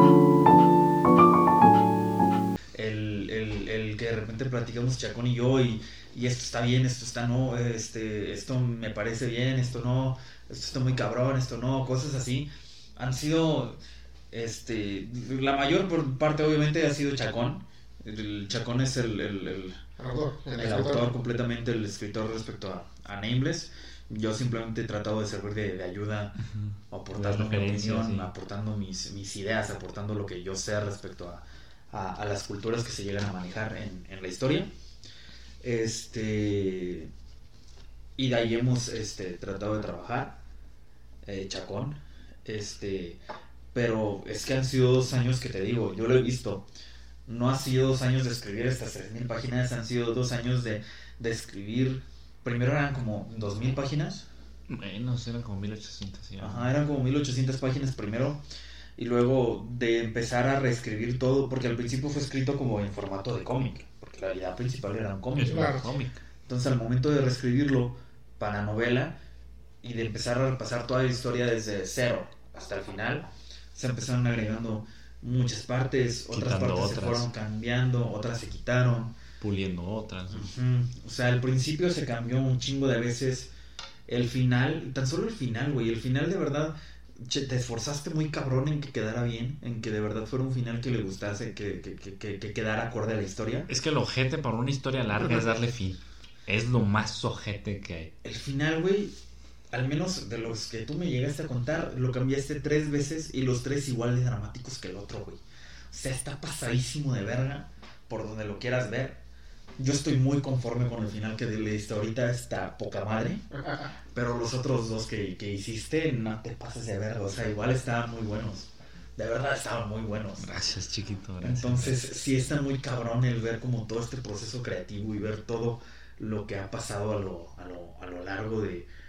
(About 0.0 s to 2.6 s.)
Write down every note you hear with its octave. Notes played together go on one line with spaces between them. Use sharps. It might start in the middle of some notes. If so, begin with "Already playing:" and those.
Already playing: D3 F3 A3 C#4 B5
D3 F3 B3 D4 A5
F3 B3 D4 C#6
D6
C#6
A5
A2 F#3 A3 D4 G#5
A2 F#3 C#4 G#5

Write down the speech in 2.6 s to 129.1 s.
el, el, el que de repente platicamos Chacón y yo y, y esto está bien, esto está no, este, esto me parece bien, esto no, esto está muy cabrón, esto no, cosas así. Han sido, este, la mayor por parte obviamente ha sido Chacón. El Chacón es el, el- el- El autor, autor completamente, el escritor respecto a, a Nameless. Yo simplemente he tratado de servir de, de ayuda, aportando mi opinión, sí. aportando mis, mis ideas, aportando lo que yo sé respecto a, a- a las culturas que se llegan a manejar en, en la historia. Este. Y de ahí hemos este, tratado de trabajar. eh, Chacón. Este. Pero es que han sido dos años que te digo, yo lo he visto. No ha sido dos años de escribir estas 3.000 páginas, han sido dos años de, de escribir. Primero eran como 2.000 páginas. Menos, eran como 1800. sí. Ajá, eran como 1800 páginas primero. Y luego de empezar a reescribir todo, porque al principio fue escrito como en formato de cómic, porque la idea principal era un cómic. Claro. Entonces al momento de reescribirlo para novela y de empezar a repasar toda la historia desde cero hasta el final, se empezaron agregando muchas partes, otras Quitando partes se fueron cambiando, otras se quitaron. Puliendo otras. ¿no? O sea, al principio se cambió un chingo de veces. El final, tan solo el final, güey. El final de verdad, te esforzaste muy cabrón en que quedara bien, en que de verdad fuera un final que le gustase, que, que, que, que- que quedara acorde a la historia. Es que el ojete para una historia larga es darle fin. Es lo más ojete que hay. El final, güey, al menos de los que tú me llegaste a contar, lo cambiaste tres veces y los tres igual de dramáticos que el otro, güey. O sea, está pasadísimo de verga por donde lo quieras ver. Yo estoy muy conforme con el final que le diste ahorita, está poca madre. Pero los otros dos que, que hiciste, no te pases de verga. O sea, igual estaban muy buenos. De verdad estaban muy buenos. Gracias, chiquito. Gracias. Entonces, sí está muy cabrón el ver como todo este proceso creativo y ver todo lo que ha pasado a lo, a lo, a lo largo de,